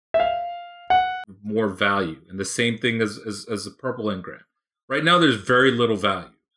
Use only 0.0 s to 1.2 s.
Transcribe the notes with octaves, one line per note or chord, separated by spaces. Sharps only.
E5
F5
F#5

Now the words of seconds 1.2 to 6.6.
more value. And the same thing as as, as a purple engram. Right now there's very little value.